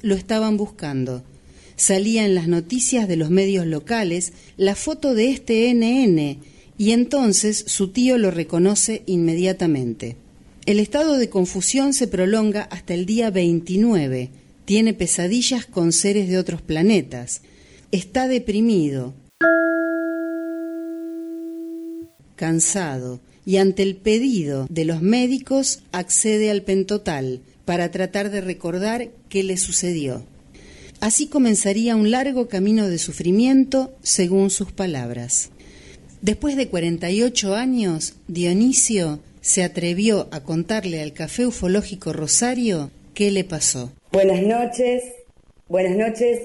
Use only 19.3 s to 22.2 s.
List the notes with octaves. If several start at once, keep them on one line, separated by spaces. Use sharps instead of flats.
E4 E5 F6 G#6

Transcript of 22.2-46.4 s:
cansado y ante el pedido de los médicos accede al pentotal para tratar de recordar qué le sucedió. Así comenzaría un largo camino de sufrimiento, según sus palabras. Después de 48 años, Dionisio se atrevió a contarle al Café Ufológico Rosario qué le pasó. Buenas noches, buenas noches,